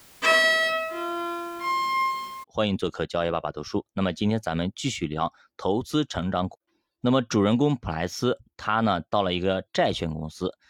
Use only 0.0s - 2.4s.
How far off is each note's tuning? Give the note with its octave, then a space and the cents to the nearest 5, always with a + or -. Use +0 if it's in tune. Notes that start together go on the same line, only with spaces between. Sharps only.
E5 -35
F4 -30
C6 +25